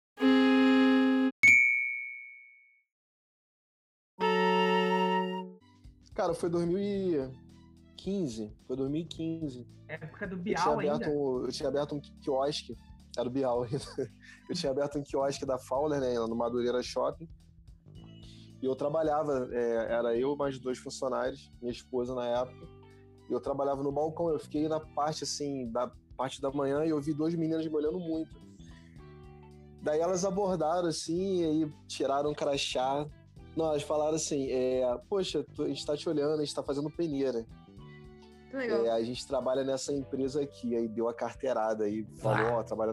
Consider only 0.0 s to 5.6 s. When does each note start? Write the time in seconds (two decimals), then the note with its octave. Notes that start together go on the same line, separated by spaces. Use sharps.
0.19 C4 G#4
1.43 C#7 D7
4.21 F#3 A4 A#5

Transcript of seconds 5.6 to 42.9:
Cara, foi 2015. Foi 2015. Época do Bial eu ainda. Um, eu tinha aberto um quiosque. Era o Bial ainda. Eu tinha aberto um quiosque da Fowler, né? No Madureira Shopping. E eu trabalhava, é, era eu mais dois funcionários, minha esposa na época. Eu trabalhava no balcão. Eu fiquei na parte, assim, da parte da manhã e eu vi duas meninas me olhando muito. Daí elas abordaram, assim, e aí tiraram um crachá. Não, elas falaram assim, é, poxa, a gente tá te olhando, a gente tá fazendo peneira. Legal. É, a gente trabalha nessa empresa aqui, aí deu a carteirada aí, falou, ó, trabalha